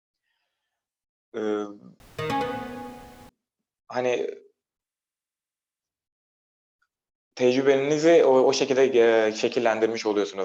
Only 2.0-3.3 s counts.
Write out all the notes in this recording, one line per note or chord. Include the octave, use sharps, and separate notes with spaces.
D#3
C#4
B3